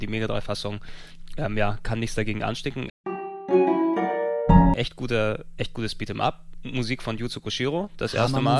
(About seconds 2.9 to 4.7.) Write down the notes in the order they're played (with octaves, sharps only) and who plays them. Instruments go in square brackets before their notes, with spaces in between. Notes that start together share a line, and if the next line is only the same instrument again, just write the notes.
[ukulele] G4
C#4 F#4 G#5
E4
A#4 D5 F#5
[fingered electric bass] F1 F3 [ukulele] C#4 A#5